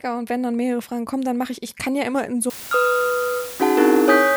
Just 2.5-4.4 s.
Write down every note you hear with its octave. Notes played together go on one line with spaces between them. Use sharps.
B4 D#6 F6
C#4 D#4 F#4 G#4 F#5 A5
C4 D#4 E4 G#4 A#4
C#5 G#5 D#6 G6 B6